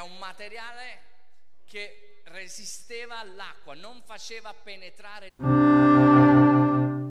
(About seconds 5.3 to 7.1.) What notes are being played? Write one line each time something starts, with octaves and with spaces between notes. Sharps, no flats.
C3 D4